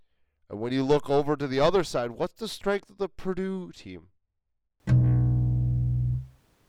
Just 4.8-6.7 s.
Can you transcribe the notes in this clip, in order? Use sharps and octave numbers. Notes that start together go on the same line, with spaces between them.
E1 B1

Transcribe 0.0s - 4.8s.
And when you look over to the other side, what's the strength of the Purdue team?